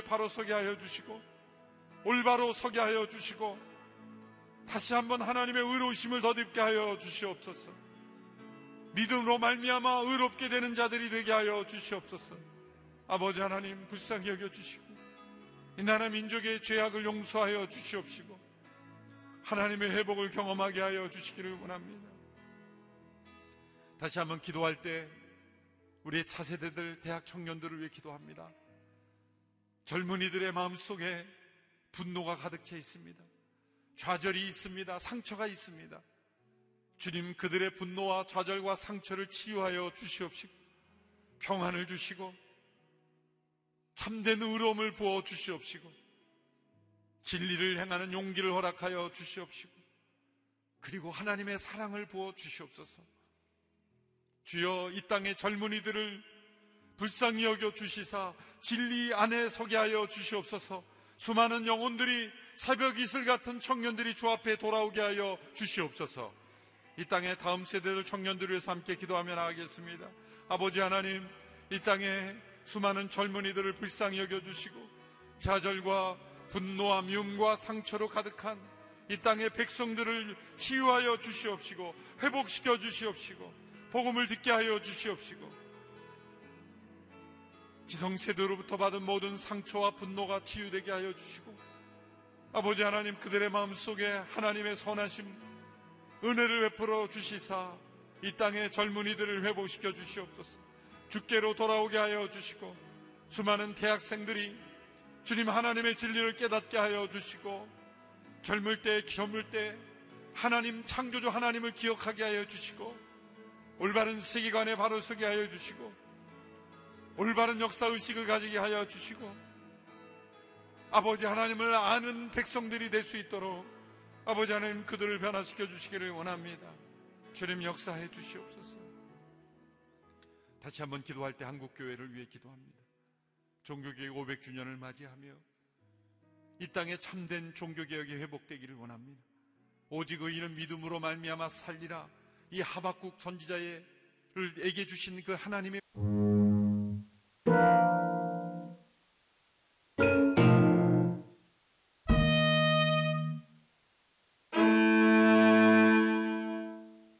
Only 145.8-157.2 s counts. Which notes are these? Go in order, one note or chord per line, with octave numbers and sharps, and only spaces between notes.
G#2
E3 F3 A#3 D4 A#4 B4
F#2 C#4 A4 A#4 F6 D#7
B1 A2 F3 A#4
D#3 A#3 D#5
A3 E4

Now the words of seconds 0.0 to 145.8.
바로 서게 하여 주시고 올바로 서게 하여 주시고 다시 한번 하나님의 의로우심을 덧입게 하여 주시옵소서. 믿음으로 말미암아 의롭게 되는 자들이 되게 하여 주시옵소서. 아버지 하나님 불쌍히 여겨 주시고 이 나라 민족의 죄악을 용서하여 주시옵시고 하나님의 회복을 경험하게 하여 주시기를 원합니다. 다시 한번 기도할 때 우리의 차세대들 대학 청년들을 위해 기도합니다. 젊은이들의 마음속에 분노가 가득 차 있습니다. 좌절이 있습니다. 상처가 있습니다. 주님 그들의 분노와 좌절과 상처를 치유하여 주시옵시고 평안을 주시고 참된 의로움을 부어 주시옵시고 진리를 행하는 용기를 허락하여 주시옵시고 그리고 하나님의 사랑을 부어 주시옵소서. 주여 이 땅의 젊은이들을 불쌍히 여겨 주시사 진리 안에 서게 하여 주시옵소서. 수많은 영혼들이 새벽 이슬 같은 청년들이 주 앞에 돌아오게 하여 주시옵소서. 이 땅의 다음 세대들 청년들을 위해서 함께 기도하며 나가겠습니다. 아버지 하나님, 이 땅에 수많은 젊은이들을 불쌍히 여겨 주시고 좌절과 분노와 미움과 상처로 가득한 이 땅의 백성들을 치유하여 주시옵시고 회복시켜 주시옵시고 복음을 듣게 하여 주시옵시고 기성세대로부터 받은 모든 상처와 분노가 치유되게 하여 주시고 아버지 하나님 그들의 마음속에 하나님의 선하심 은혜를 베풀어 주시사 이 땅의 젊은이들을 회복시켜 주시옵소서. 주께로 돌아오게 하여 주시고 수많은 대학생들이 주님 하나님의 진리를 깨닫게 하여 주시고 젊을 때 젊을 때 하나님 창조주 하나님을 기억하게 하여 주시고 올바른 세계관에 바로 서게 하여 주시고 올바른 역사 의식을 가지게 하여 주시고 아버지 하나님을 아는 백성들이 될수 있도록 아버지 하나님 그들을 변화시켜 주시기를 원합니다. 주님 역사해 주시옵소서. 다시 한번 기도할 때 한국 교회를 위해 기도합니다. 종교개혁 500주년을 맞이하며 이 땅에 참된 종교개혁이 회복되기를 원합니다. 오직 의인은 믿음으로 말미암아 살리라. 이 하박국 선지자의 에게 주신 그 하나님의